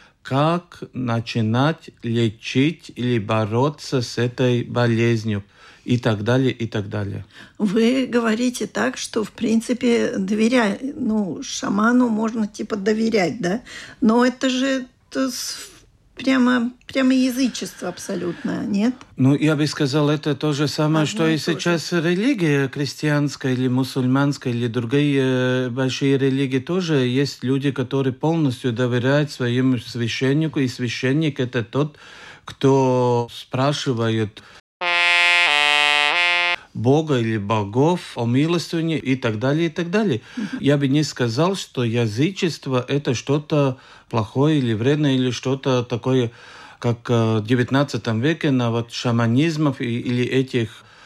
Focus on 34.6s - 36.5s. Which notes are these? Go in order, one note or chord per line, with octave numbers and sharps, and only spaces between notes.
F3
D3
F3